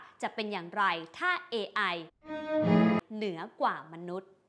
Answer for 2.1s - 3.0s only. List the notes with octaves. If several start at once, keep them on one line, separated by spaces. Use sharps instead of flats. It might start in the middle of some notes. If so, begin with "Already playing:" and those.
D#4
A2 E3 F3 G#4